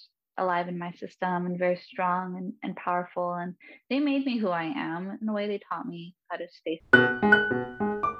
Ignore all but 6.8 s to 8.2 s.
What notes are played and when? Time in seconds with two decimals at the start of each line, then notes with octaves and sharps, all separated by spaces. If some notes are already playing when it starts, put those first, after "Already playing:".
6.93 B2 F#6
7.23 G#3
7.32 F#6
7.51 B2
7.80 G#3
8.03 D6